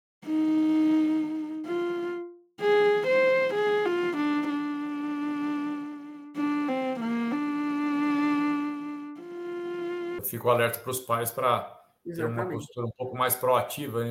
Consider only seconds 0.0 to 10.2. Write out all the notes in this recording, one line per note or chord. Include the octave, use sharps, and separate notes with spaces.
D#4
F4
G#4
C5
G#4
F4
D4
D4
D4
C4
A#3
D4
F4